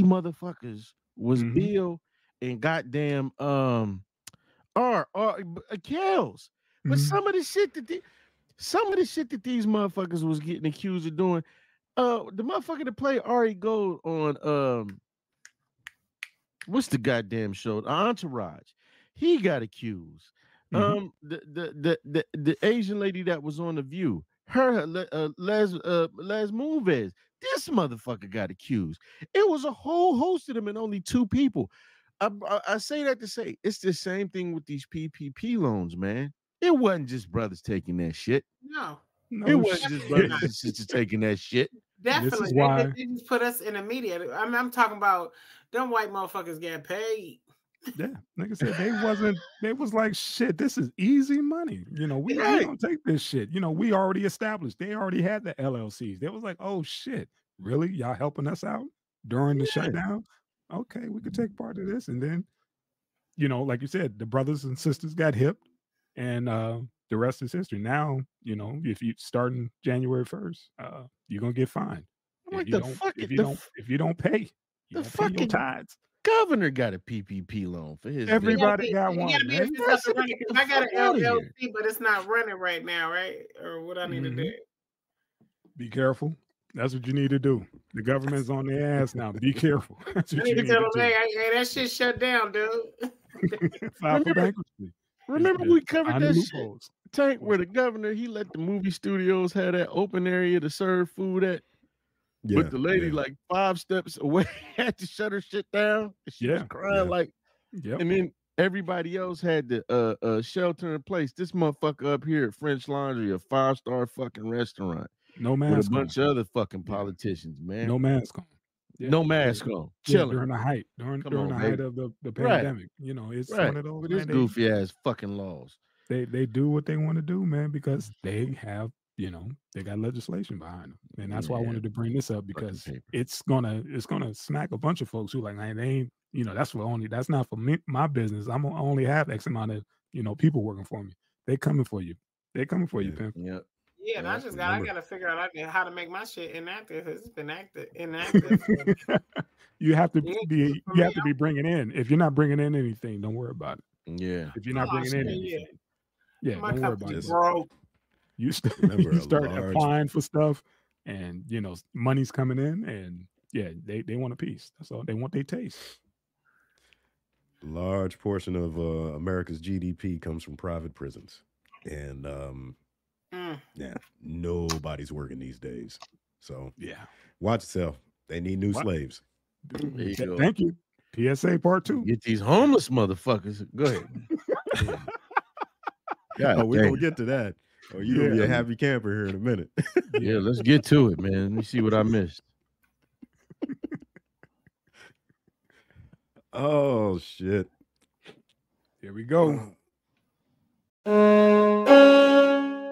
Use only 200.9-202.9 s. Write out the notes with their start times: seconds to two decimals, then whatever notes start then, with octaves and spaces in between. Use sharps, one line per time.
201.08 G#3
201.87 C#4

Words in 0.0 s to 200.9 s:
motherfuckers was Mhm. Bill and goddamn um R R uh, Kells. But Mhm. some of the shit that the, some of the shit that these motherfuckers was getting accused of doing, uh, the motherfucker that played Ari Gold on um, what's the goddamn show? Entourage. He got accused. Mhm. Um, the, the the the the Asian lady that was on the View, her uh, Les uh, Les Moonves, this motherfucker got accused. It was a whole host of them and only two people. I, I, I say that to say it's the same thing with these PPP loans, man. It wasn't just brothers taking that shit. No, No it wasn't just brothers and sisters taking that shit. definitely. is They- why- They, they just put us in the media. I mean, I'm talking about them white motherfuckers getting paid. Yeah, like I said, they wasn't. They was like, shit. This is easy money. You know, we, we Right. don't take this shit. You know, we already established. They already had the LLCs. They was like, oh shit, really? Y'all helping us out during the Yeah. shutdown? Okay, we could take part of this, and then, you know, like you said, the brothers and sisters got hip, and uh the rest is history. Now, you know, if you starting January first, uh, you're gonna get fined. I'm If like you the don't, fucking if you the don't, if you don't pay, you the don't pay your fucking tithes. Governor got a PPP loan for his. Every- business. Everybody got You one, gotta be man. if it's up and running, 'cause I got an Fuck. LLC, but it's not running right now, right? Or what I need Mhm. to do. Be careful. That's what you need to do. The government's on their ass now. Be careful. That's I what need you to tell them, do. hey, hey, hey, that shit shut down, dude. File for Remember- bankruptcy. Remember we covered Find the that shit loopholes. tank where the governor he let the movie studios have that open area to serve food at, Yeah, but the lady yeah. like five steps away had to shut her shit down. She was Yeah, crying yeah. like, Yep. and then everybody else had to uh, uh shelter in place. This motherfucker up here at French Laundry, a five star fucking restaurant No with a mask on. bunch of other fucking politicians, man. No mask on. No mask on, chilling. during the height, during, Come during on, the height of the, the Right. pandemic. You know, it's Right. one of those goofy ass fucking laws. they they do what they want to do, man, because they have you know they got legislation behind them, and that's why I wanted to bring this up because it's gonna it's gonna smack a bunch of folks who like man, they ain't you know that's for only that's not for me my business. I'm gonna only have X amount of you know people working for me. They coming for you. They coming for you, Yeah. pimp. Yep. Yeah, and I just got I gotta figure out how to make my shit inactive. It's been active inactive. you have to Yeah, be for you have to be bringing in. If you're not bringing in anything, don't worry about it. Yeah. If you're not Oh, bringing in shit, yeah. anything, yeah, my don't worry about company it. Broke. You, st- you start large- applying for stuff and you know money's coming in and yeah they, they want a piece that's all they want their taste large portion of uh, America's GDP comes from private prisons, and um, Mm. yeah, nobody's working these days. So yeah watch yourself. They need new What? slaves. There you Th- go. thank you psa part two Get these homeless motherfuckers. Go ahead. God oh, we're dang. gonna get to that. Oh, you're gonna be a happy camper here in a minute. Yeah, let's get to it, man. Let me see what I missed. oh shit. here we go